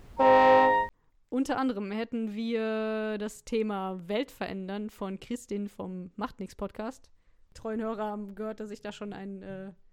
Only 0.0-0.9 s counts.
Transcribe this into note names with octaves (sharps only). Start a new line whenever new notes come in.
G#2 C4 A#5